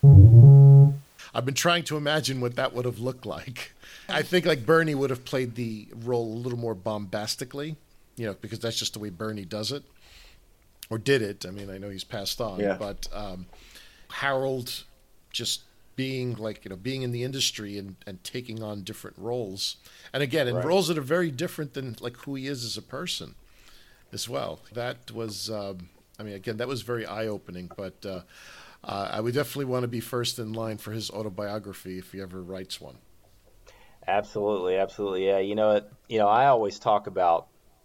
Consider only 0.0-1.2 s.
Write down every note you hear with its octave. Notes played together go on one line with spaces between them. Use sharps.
C#3
G2
A2
A#2
C#3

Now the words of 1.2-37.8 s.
I've been trying to imagine what that would have looked like. I think like Bernie would have played the role a little more bombastically, you know, because that's just the way Bernie does it, or did it. I mean, I know he's passed on, Yeah. but um, Harold just being like you know being in the industry and, and taking on different roles and again in Right. roles that are very different than like who he is as a person as well that was um, i mean again that was very eye-opening but uh, uh, i would definitely want to be first in line for his autobiography if he ever writes one Absolutely, absolutely. Yeah, you know, it, you know, I always talk about